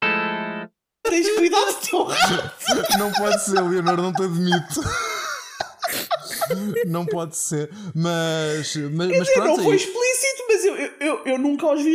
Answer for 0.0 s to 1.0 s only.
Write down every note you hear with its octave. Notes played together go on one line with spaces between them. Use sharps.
F3 G#3 A3 E4 A4